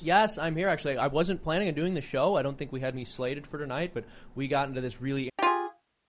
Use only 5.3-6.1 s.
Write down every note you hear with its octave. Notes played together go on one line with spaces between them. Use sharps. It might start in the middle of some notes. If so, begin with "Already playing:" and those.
F4 G4 G#4